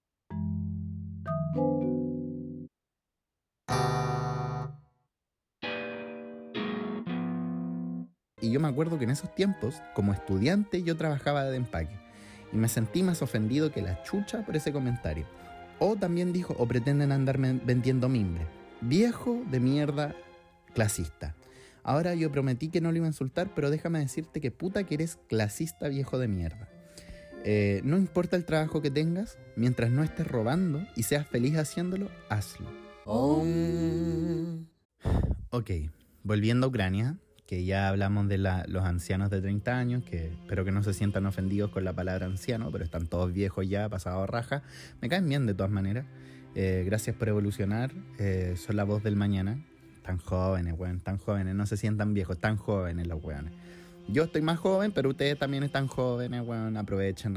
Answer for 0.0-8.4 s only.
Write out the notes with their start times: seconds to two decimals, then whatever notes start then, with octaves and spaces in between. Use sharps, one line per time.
0.31 F#2 E3 G#3
1.26 D#3 F3 E5 D#6
1.53 B3 D4 B4 C5 G#5
1.81 B3 F#4
3.69 D2 B2 G4
5.63 A#3 D#4 G4 B4 D5 G#5
6.55 F#3 G#3 A#3 D#4 F4 G#4
7.07 F3 B3